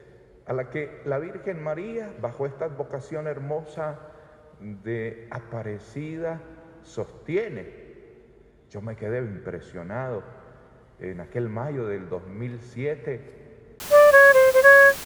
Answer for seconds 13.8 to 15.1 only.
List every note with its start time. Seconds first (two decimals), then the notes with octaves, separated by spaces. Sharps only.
13.91 D5
14.12 C#5
14.34 C5
14.54 C5
14.63 C#5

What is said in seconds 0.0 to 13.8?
a la que la Virgen María, bajo esta vocación hermosa de aparecida, sostiene. Yo me quedé impresionado en aquel mayo del 2007,